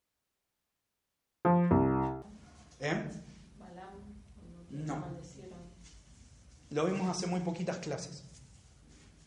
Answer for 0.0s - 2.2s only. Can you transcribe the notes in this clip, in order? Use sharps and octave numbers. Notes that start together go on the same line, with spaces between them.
F3
C2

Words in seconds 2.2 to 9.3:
¿Eh? No. Lo vimos hace muy poquitas clases.